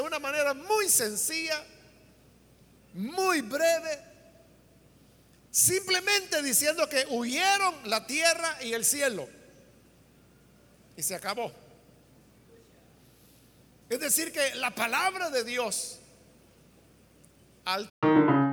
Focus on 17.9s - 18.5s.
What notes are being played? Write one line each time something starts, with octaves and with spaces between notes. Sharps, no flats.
D#3
D3
C#3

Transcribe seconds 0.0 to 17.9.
una manera muy sencilla, muy breve, Simplemente diciendo que huyeron la tierra y el cielo. Y se acabó. Es decir, que la palabra de Dios al